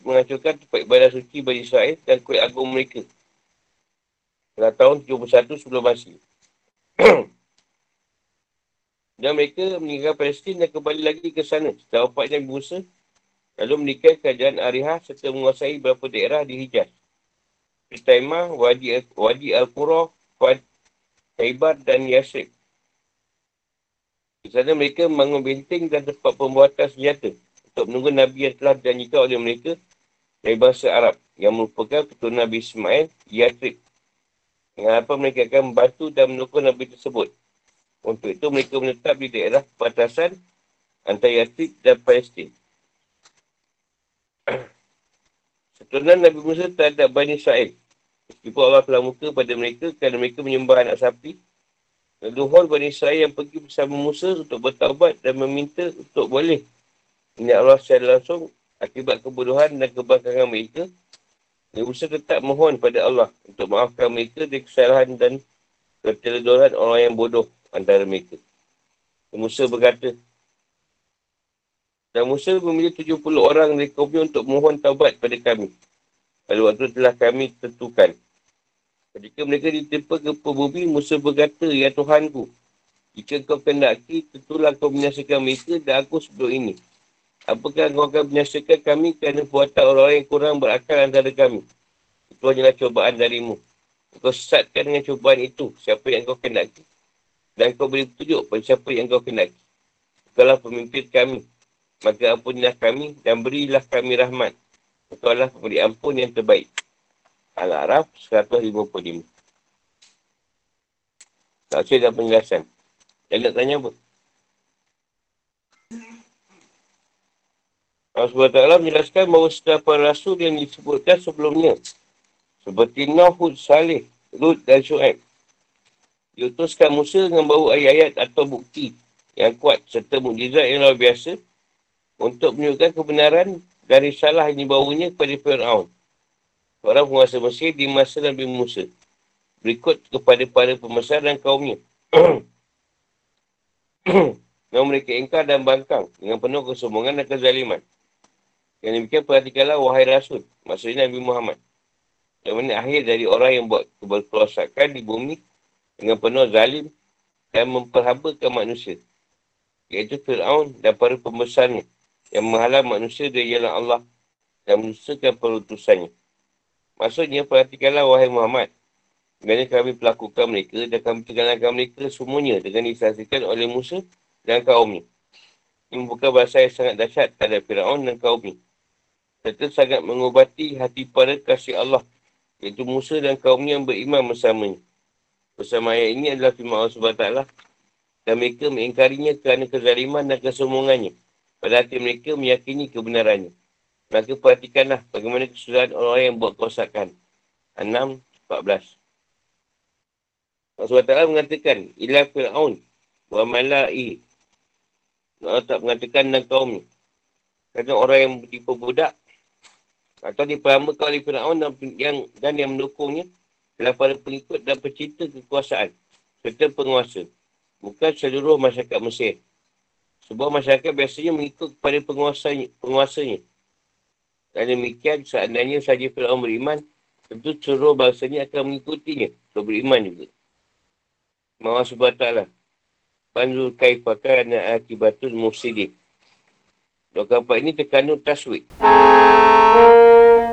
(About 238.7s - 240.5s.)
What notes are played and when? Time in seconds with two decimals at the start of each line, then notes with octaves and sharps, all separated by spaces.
238.84 A3 C4 G#4 A4 G#5 A#5
239.73 A#3 A#4